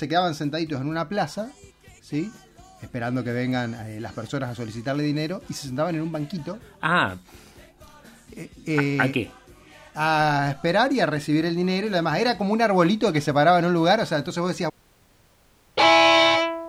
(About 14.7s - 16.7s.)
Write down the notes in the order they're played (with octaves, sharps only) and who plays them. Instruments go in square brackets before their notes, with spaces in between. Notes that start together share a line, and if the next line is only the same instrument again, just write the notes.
[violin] E4 [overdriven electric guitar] D5 G#5